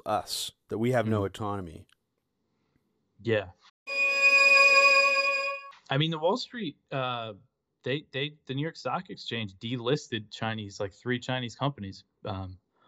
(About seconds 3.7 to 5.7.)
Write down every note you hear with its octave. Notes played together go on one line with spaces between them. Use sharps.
C#5 D#7